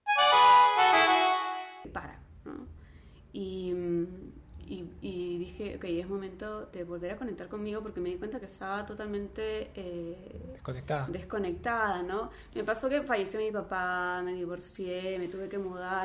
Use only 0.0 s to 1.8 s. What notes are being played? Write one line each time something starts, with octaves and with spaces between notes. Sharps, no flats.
G#5
D5 F#5
G#4 B4
F#4 A4
E4 G#4
F#4